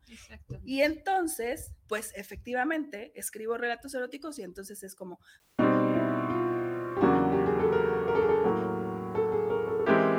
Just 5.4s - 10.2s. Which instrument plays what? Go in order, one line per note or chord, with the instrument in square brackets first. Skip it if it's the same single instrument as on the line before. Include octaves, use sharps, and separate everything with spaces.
[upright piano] B2 G3 C4 [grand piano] D#4
[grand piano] E4
F4
G4
[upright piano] E2 C#3 F#3 A#3 D4 [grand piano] F#4
[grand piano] G4
G#4
A4
A#4
A#4
A4
G#4
A4
[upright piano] A2 F#3 A#3 [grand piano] A#4
[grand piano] A4
G#4
A#4
A4
A4
[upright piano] E3 G#3 C4 E4 G4 [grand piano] A#4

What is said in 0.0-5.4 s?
Exacto. Y entonces, pues efectivamente, escribo relatos eróticos y entonces es como,